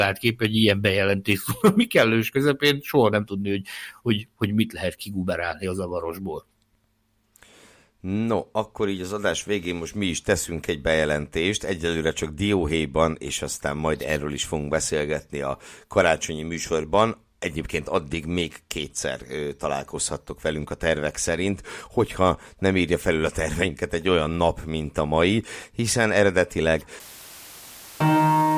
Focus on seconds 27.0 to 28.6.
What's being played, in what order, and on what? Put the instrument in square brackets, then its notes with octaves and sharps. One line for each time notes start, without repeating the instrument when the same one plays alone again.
[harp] D#3